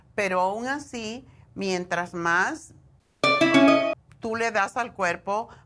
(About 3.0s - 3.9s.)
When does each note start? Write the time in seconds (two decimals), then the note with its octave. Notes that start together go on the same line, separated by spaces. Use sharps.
3.24 D5
3.41 E4
3.54 C#4
3.68 D#5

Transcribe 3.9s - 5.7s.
tú le das al cuerpo